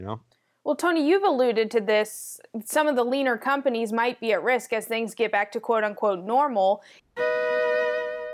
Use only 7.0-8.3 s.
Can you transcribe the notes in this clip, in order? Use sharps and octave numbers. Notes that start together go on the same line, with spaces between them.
B4 D#5